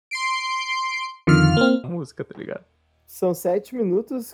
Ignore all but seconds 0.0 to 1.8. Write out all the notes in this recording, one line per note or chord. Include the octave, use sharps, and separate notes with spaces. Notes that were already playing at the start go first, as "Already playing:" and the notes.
C6 C7 D7
F2 D3 D#3 F4 F6
A#3 C4